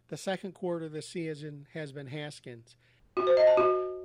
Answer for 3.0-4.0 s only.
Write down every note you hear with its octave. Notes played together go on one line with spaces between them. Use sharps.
F#4
C5
D#5
A5
F#4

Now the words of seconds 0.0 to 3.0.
The second quarter of the season has been Haskins.